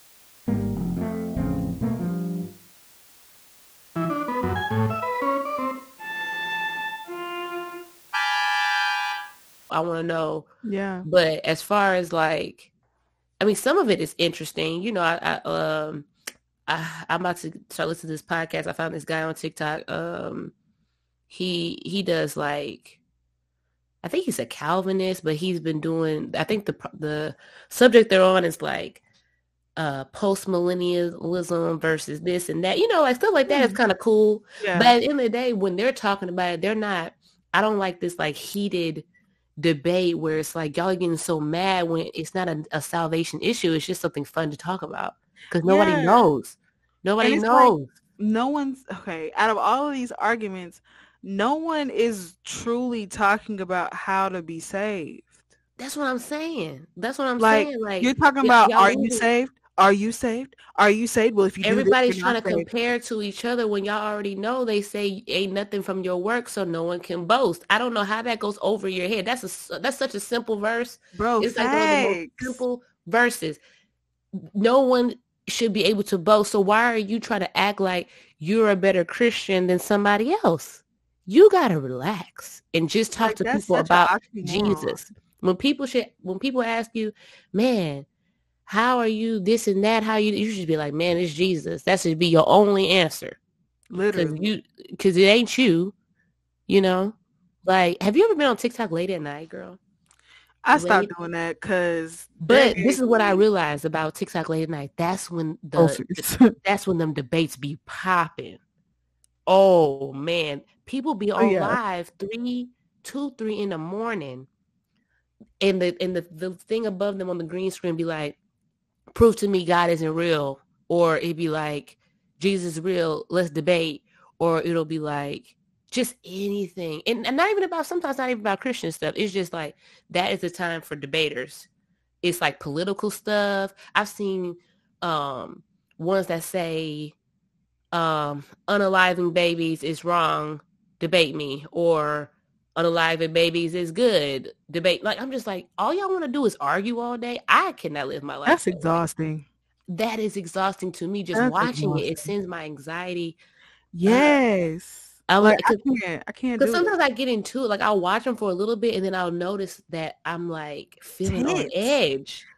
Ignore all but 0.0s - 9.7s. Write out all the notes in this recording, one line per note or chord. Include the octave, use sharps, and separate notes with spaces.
G#1 G#2 G3 A#3
F1 F2
F2 A3
A1 F2 C#3 C4
B2 A3 A#3
G2 F3
E3
D4
B3
F#2
G#5
A2
E5
B4
C#4
D5
C4
A5
F4
G#5 A5 B5 D6 F6 G6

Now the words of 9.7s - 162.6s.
I want to know. Yeah. But as far as like, I mean, some of it is interesting. You know, I, I um, I, I'm about to start listening to this podcast. I found this guy on TikTok. Um, he he does like, I think he's a Calvinist, but he's been doing. I think the the subject they're on is like uh, post-millennialism versus this and that. You know, like stuff like that is mm. kind of cool. Yeah. But at the end of the day, when they're talking about it, they're not, I don't like this like heated debate where it's like y'all getting so mad when it's not a, a salvation issue. It's just something fun to talk about because nobody yeah. knows. Nobody knows. Like, no one's, okay, out of all of these arguments, no one is truly talking about how to be saved. That's what I'm saying. That's what I'm like, saying. Like you're talking about, are you saved? Are you saved? Are you saved? Well, if you everybody's this, trying to saved. compare to each other when y'all already know they say ain't nothing from your work, so no one can boast. I don't know how that goes over your head. That's a that's such a simple verse, bro. It's like one of the most simple verses. No one should be able to boast. So why are you trying to act like you're a better Christian than somebody else? You gotta relax and just talk like, to people about Jesus. When people should, when people ask you, man how are you this and that? How you you should be like, man, it's Jesus. That should be your only answer. Literally. Cause you because it ain't you, you know? Like, have you ever been on TikTok late at night, girl? I late? stopped doing that because But this is what I realized about TikTok late at night. That's when the, the that's when them debates be popping. Oh man. People be oh, on oh, yeah. live three, two, three in the morning. And the and the, the thing above them on the green screen be like, prove to me God isn't real, or it'd be like Jesus is real, let's debate, or it'll be like just anything. And, and not even about sometimes not even about Christian stuff. It's just like that is the time for debaters it's like political stuff. I've seen um ones that say um unaliving babies is wrong, debate me, or unaliving babies is good, debate. Like I'm just like, all y'all want to do is argue all day. I cannot live my life. That's exhausting. That is exhausting to me. Just That's watching exhausting. it, it sends my anxiety. Yes. Uh, I like, I can't, I can't. Because sometimes it. I get into it. Like I'll watch them for a little bit, and then I'll notice that I'm like feeling Tense. on edge.